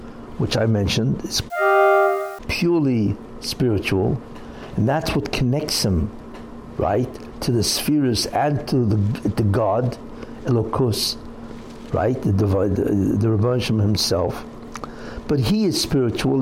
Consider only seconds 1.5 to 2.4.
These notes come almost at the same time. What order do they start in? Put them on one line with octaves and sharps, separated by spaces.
F5 D#5 G4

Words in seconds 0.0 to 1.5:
which I mentioned, is